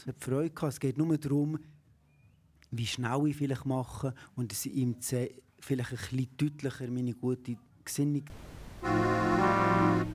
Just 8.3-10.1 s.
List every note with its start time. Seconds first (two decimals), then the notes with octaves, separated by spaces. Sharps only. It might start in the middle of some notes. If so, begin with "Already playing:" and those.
8.83 A2 F3 C4 D#4 F4 F#4
9.38 G3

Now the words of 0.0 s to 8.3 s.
Er hat Freude gehabt. Es geht nur darum, wie schnell ich vielleicht mache und ich ihm vielleicht ein bisschen deutlicher meine gute Gesinnung